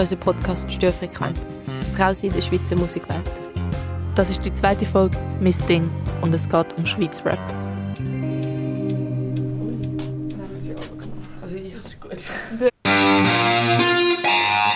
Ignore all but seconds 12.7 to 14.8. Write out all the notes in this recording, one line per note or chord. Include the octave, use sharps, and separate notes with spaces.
G2
A#2
F4
G#5 A#5